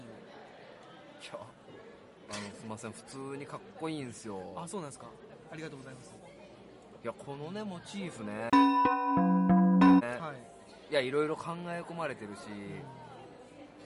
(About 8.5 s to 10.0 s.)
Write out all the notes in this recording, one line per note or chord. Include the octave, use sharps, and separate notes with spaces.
C#4 B5
C#4
F#3
F#3
C#4 B5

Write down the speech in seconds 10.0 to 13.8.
はい。いや、いろいろ考え込まれてるし、